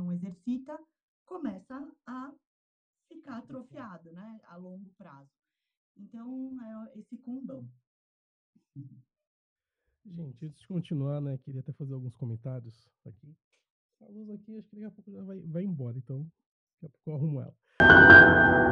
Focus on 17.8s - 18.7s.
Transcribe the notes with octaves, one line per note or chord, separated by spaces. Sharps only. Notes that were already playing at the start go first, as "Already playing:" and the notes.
Already playing: B1 G6
F#6
G6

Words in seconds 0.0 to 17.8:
não exercita, começa a ficar atrofiado, né, a longo prazo. Então, é esse combão. Gente, antes de continuar, né, queria até fazer alguns comentários aqui. A luz aqui, acho que daqui a pouco já vai, vai embora, então daqui a pouco eu arrumo ela.